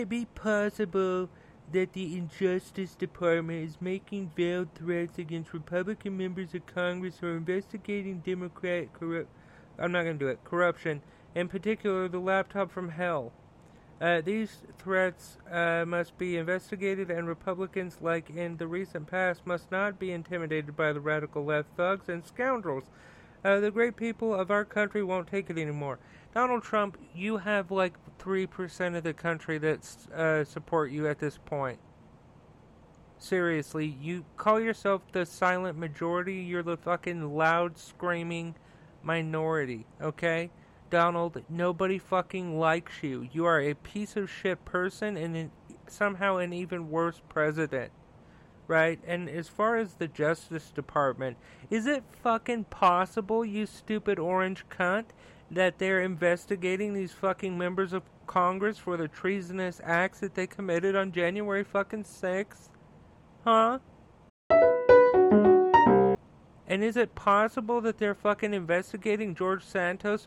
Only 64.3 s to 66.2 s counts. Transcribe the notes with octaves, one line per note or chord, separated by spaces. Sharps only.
E5
B4
B4
F#4
G#3
F#4
A#5
C2